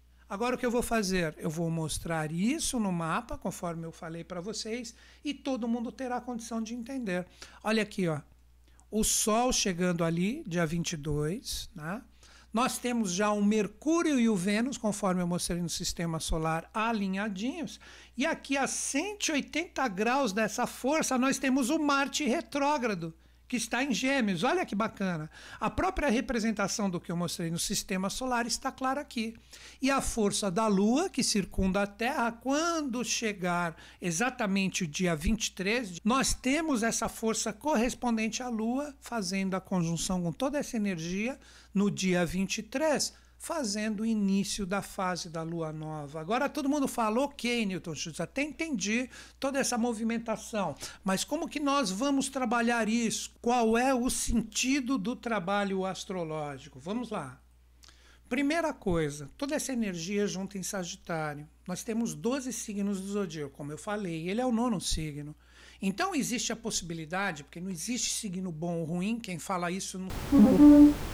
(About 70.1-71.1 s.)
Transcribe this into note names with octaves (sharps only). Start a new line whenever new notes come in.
C#4
G#3
C4
F#3
D4